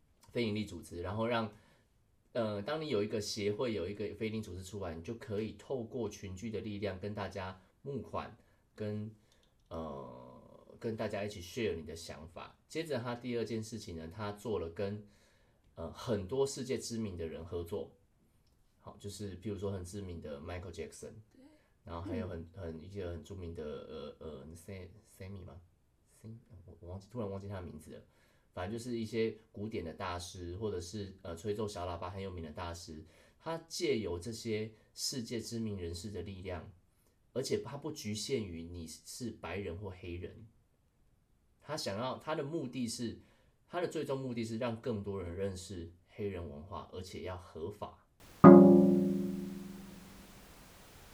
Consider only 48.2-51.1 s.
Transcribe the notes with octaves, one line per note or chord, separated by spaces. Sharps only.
F3 G3 C#4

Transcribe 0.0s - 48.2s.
非营利组织，然后让呃，当你有一个协会有一个非营利组织出来，你就可以透过群聚的力量跟大家募款，跟 呃跟大家一起 share 你的想法。接着他第二件事情呢，他做了跟呃很多世界知名的人合作。好，就是譬如说很知名的 Michael Jackson，然后还有很很一些很著名的呃呃 Sam Sammy 吗？Sam 我我忘记突然忘记他的名字了。反正就是一些古典的大师，或者是呃吹奏小喇叭很有名的大师，他借由这些世界知名人士的力量，而且他不局限于你是白人或黑人，他想要他的目的是，他的最终目的是让更多人认识黑人文化，而且要合法。